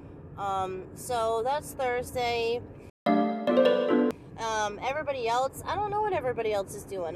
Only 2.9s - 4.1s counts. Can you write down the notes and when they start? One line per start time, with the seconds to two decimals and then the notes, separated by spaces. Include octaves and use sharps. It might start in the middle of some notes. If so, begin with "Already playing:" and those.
3.06 A3 D4 G4 D5 F5
3.47 B3 F4 A4 D5
3.57 C5
3.65 B4 D5
3.89 B3 D4 F4 A4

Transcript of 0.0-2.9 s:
Um, so that's Thursday.